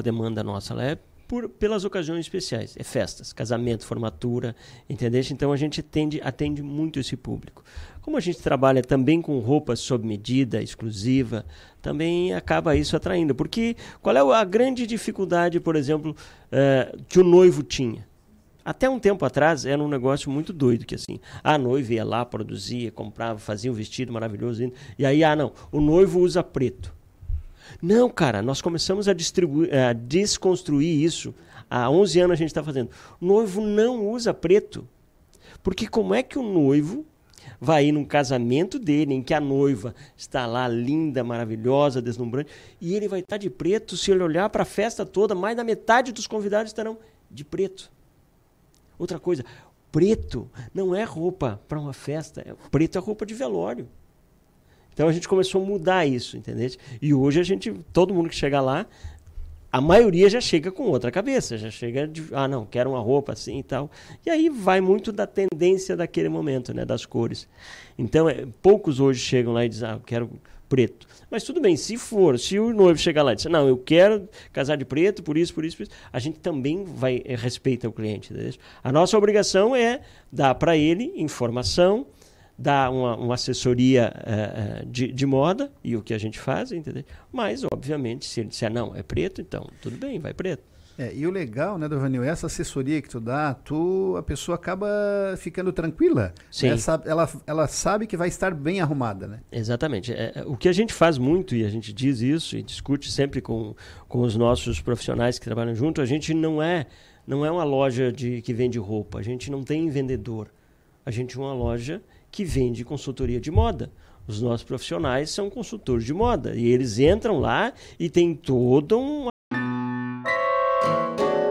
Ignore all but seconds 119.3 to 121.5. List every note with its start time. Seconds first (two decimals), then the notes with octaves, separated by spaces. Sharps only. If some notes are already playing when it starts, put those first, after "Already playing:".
119.51 B2 A6
120.26 C5 C#5 E5 A#6 B6
120.81 E3 A#3 F5
121.18 G#3 C4 D4 F#4 C#5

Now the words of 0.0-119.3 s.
demanda nossa? Ela é por, pelas ocasiões especiais. É festas, casamento, formatura, entendeu? Então a gente atende, atende muito esse público. Como a gente trabalha também com roupas sob medida, exclusiva, também acaba isso atraindo. Porque qual é a grande dificuldade, por exemplo, uh, que o noivo tinha? Até um tempo atrás era um negócio muito doido, que assim, a noiva ia lá, produzia, comprava, fazia um vestido maravilhoso, e aí, ah não, o noivo usa preto. Não, cara, nós começamos a, a desconstruir isso. Há 11 anos a gente está fazendo. Noivo não usa preto. Porque como é que o noivo vai ir num casamento dele, em que a noiva está lá linda, maravilhosa, deslumbrante, e ele vai estar de preto, se ele olhar para a festa toda, mais da metade dos convidados estarão de preto. Outra coisa, preto não é roupa para uma festa, é, preto é roupa de velório. Então a gente começou a mudar isso, entendeu? E hoje a gente, todo mundo que chega lá, a maioria já chega com outra cabeça, já chega de, ah, não, quero uma roupa assim e tal. E aí vai muito da tendência daquele momento, né, das cores. Então, é, poucos hoje chegam lá e dizem, ah, eu quero preto. Mas tudo bem, se for, se o noivo chegar lá e disser, não, eu quero casar de preto, por isso, por isso, por isso, a gente também vai é, respeita o cliente. Entendeu? A nossa obrigação é dar para ele informação, dar uma, uma assessoria uh, de, de, moda, e o que a gente faz, entendeu? Mas, obviamente, se ele disser, não, é preto, então, tudo bem, vai preto. É, e o legal, né, Dovanil, essa assessoria que tu dá, tu, a pessoa acaba ficando tranquila. Sim. Ela sabe, ela, ela sabe que vai estar bem arrumada, né? Exatamente. É, é, o que a gente faz muito, e a gente diz isso e discute sempre com, com os nossos profissionais que trabalham junto, a gente não é, não é uma loja de, que vende roupa, a gente não tem vendedor. A gente é uma loja que vende consultoria de moda. Os nossos profissionais são consultores de moda e eles entram lá e tem todo um